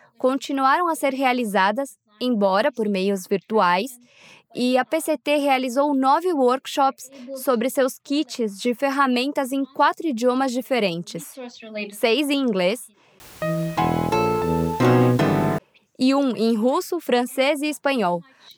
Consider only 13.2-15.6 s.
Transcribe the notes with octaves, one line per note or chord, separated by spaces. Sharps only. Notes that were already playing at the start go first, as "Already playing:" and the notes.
E3 D#5
E1 E3 F#5 G#5 C6
A#1 F4 A4 C#5
E2 A5
B2 F3 F#3 C4 C#4 D#4 F#4
G#1 G#2 D3 E3 G3 A3 B3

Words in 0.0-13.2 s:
continuaram a ser realizadas, embora por meios virtuais, e a PCT realizou nove workshops sobre seus kits de ferramentas em quatro idiomas diferentes: seis em inglês